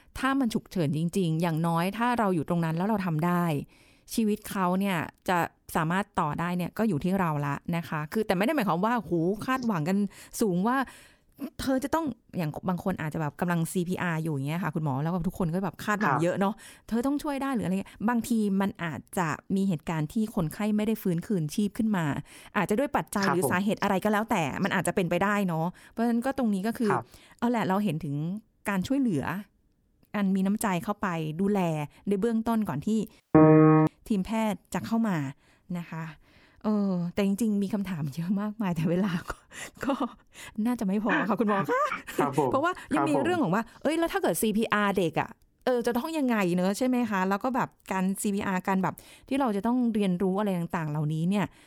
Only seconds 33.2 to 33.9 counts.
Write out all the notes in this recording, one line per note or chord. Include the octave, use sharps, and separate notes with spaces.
D#3